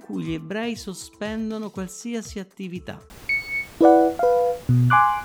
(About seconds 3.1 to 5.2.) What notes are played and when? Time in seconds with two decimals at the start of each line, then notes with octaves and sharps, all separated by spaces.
3.29 C#7
3.81 E4 B4 D5 F#5
4.19 B4 F5
4.69 B2
4.90 G#5 C6 D6 F#6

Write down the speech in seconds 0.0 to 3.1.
cui gli ebrei sospendono qualsiasi attività